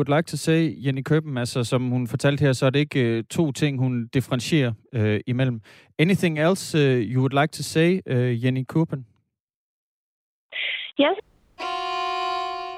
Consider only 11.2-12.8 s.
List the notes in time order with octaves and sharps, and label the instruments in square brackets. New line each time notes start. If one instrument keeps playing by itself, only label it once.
[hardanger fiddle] F4 F#4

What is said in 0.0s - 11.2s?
would like to say, Jenny Køben? Altså, som hun fortalte her, så er det ikke uh, to ting, hun differentierer uh, imellem. Anything else uh, you would like to say, uh, Jenny Køben? Yes,